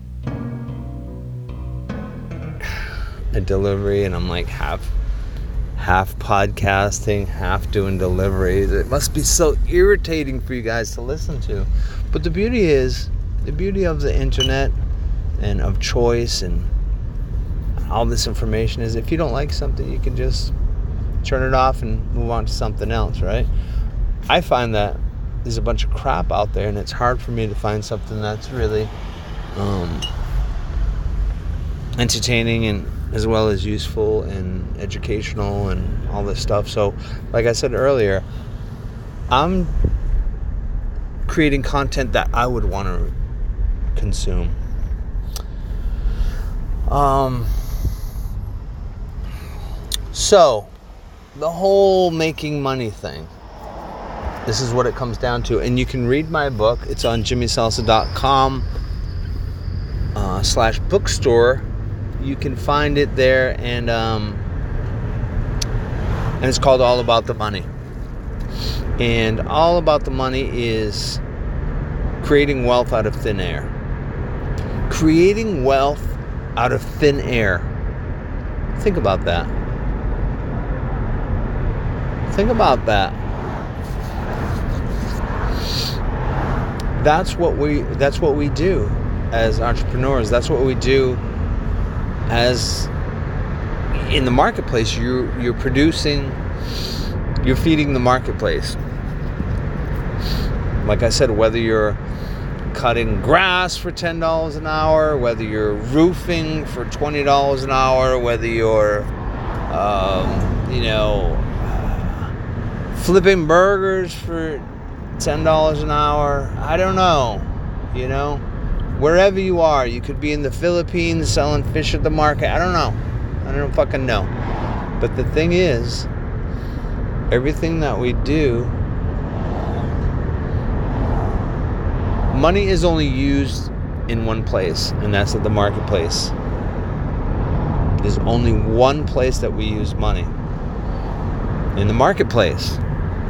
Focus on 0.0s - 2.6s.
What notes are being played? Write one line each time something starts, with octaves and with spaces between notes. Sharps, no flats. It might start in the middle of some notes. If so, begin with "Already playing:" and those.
Already playing: B1
B2 A#3 C#4
B1
B2
B1
E1 G#3 B3
E1 E3
D#3